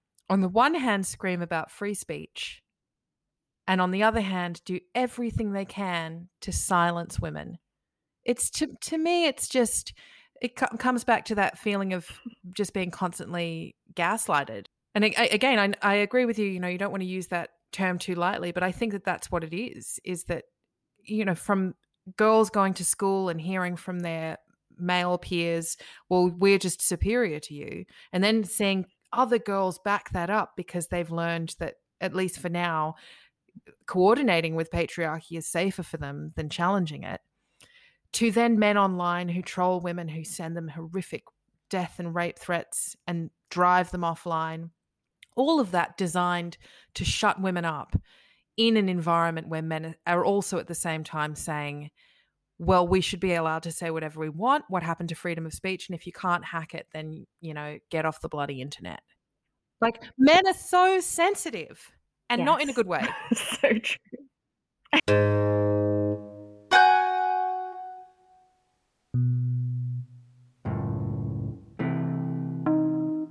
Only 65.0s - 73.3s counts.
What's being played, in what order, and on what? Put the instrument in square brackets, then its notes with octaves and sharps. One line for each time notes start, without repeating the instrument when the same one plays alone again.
[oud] G#2
[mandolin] F#4 F#5 G#5 G6
[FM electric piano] B2
[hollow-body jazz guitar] C#2 F#2 A2
C3 E3 A3
[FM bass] D#4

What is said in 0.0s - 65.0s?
on the one hand, scream about free speech, and on the other hand, do everything they can to silence women. It's to to me, it's just it co- comes back to that feeling of just being constantly gaslighted. And again, I, I agree with you. You know, you don't want to use that term too lightly, but I think that that's what it is. Is that you know from girls going to school and hearing from their male peers, well, we're just superior to you, and then seeing other girls back that up because they've learned that at least for now, coordinating with patriarchy is safer for them than challenging it. To then men online who troll women, who send them horrific death and rape threats and drive them offline all of that designed to shut women up in an environment where men are also at the same time saying, well, we should be allowed to say whatever we want. What happened to freedom of speech? And if you can't hack it, then, you know, get off the bloody internet. Like men are so sensitive and yes. not in a good way. so true.